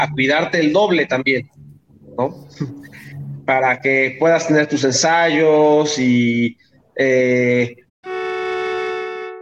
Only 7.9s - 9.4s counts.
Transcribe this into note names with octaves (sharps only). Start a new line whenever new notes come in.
F#4 A4